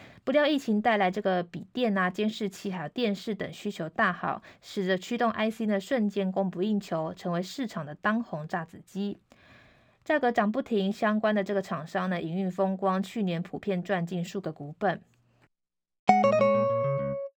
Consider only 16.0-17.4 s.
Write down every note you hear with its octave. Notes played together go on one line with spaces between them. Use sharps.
G#3 F#5
A#2 C#5
D#5
G#3 C#5
A#2
A#2
C#3
C#2